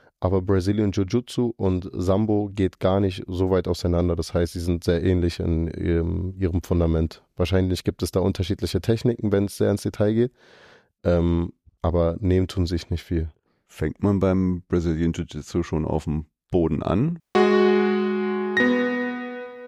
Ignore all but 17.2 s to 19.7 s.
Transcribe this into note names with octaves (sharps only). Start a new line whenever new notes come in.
G#3 F#4
B3 A#6